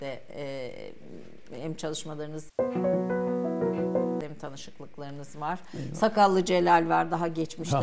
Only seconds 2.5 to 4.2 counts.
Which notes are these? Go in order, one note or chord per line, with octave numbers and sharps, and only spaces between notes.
B3 C5
F#3
C#5
F#3
B3 B4
B3
E4
F#3 A#4
F#3 B4
B3 C5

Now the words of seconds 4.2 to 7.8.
hem tanışıklıklarınız var. Eyvallah. Sakallı Celal var daha geçmişten